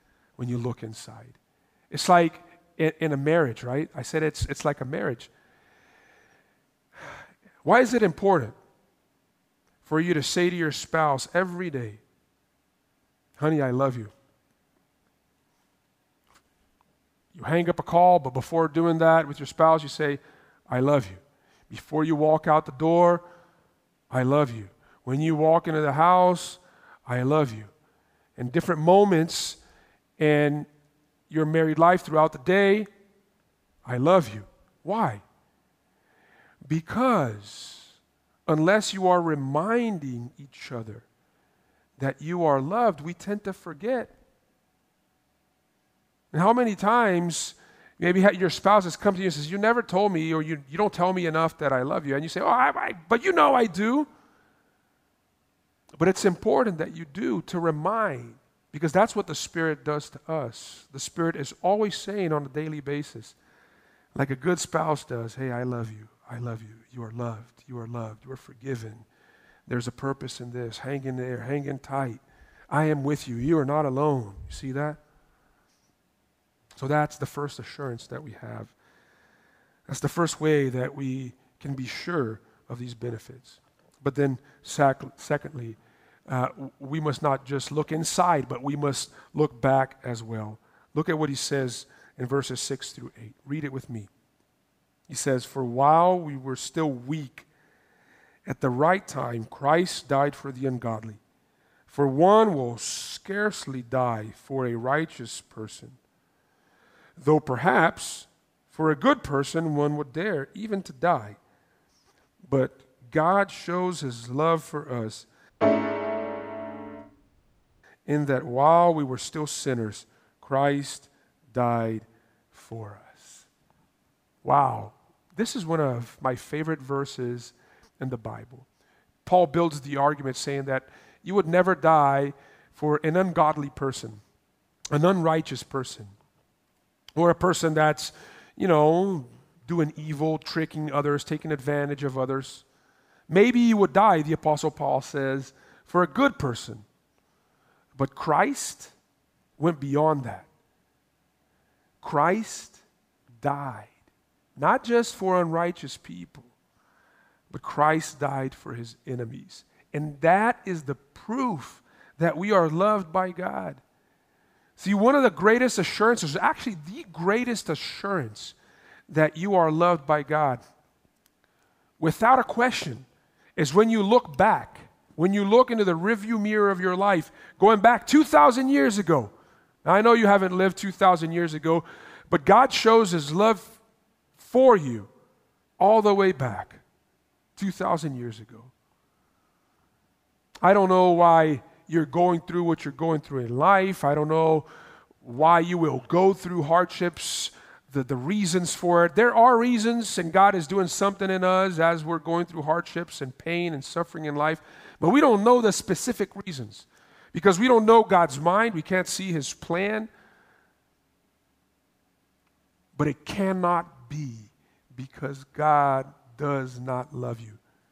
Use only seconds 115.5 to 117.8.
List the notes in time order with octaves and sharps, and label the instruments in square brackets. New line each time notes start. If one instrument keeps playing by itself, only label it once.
[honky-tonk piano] G#2 A3 C#4 D4 E4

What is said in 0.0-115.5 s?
when you look inside. It's like in, in, a marriage, right? I said it's, it's like a marriage. Why is it important for you to say to your spouse every day, honey, I love you? You hang up a call, but before doing that with your spouse, you say, I love you. Before you walk out the door, I love you. When you walk into the house, I love you. In different moments in your married life throughout the day, I love you. Why? Because unless you are reminding each other that you are loved, we tend to forget. And how many times maybe your spouse has come to you and says, You never told me, or you, you don't tell me enough that I love you. And you say, Oh, I, I, but you know I do. But it's important that you do to remind, because that's what the Spirit does to us. The Spirit is always saying on a daily basis, like a good spouse does, Hey, I love you. I love you. You are loved. You are loved. You are forgiven. There's a purpose in this. Hang in there. Hang in tight. I am with you. You are not alone. You see that? So that's the first assurance that we have. That's the first way that we can be sure of these benefits. But then, sac- secondly, uh, we must not just look inside, but we must look back as well. Look at what he says in verses 6 through 8. Read it with me. He says, For while we were still weak, at the right time, Christ died for the ungodly. For one will scarcely die for a righteous person, though perhaps for a good person one would dare even to die. But God shows his love for us